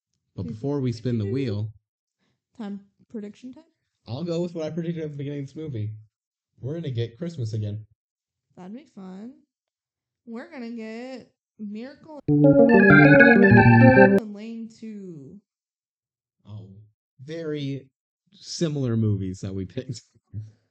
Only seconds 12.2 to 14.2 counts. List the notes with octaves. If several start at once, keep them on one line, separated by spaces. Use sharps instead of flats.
D3
C#4
A#3
G3 A5
G#5
D3 F5 G5
C#4 F#5 G#5
A#3 F#5 G#5
G3
A5
A#2 G#5
G5 A5
A#2
C4
G3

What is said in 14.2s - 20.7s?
in Lane 2. Oh, very similar movies that we picked.